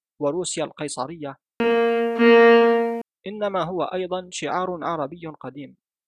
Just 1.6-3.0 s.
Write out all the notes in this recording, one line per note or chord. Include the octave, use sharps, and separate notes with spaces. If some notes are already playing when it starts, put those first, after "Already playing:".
Already playing: A#3
A#3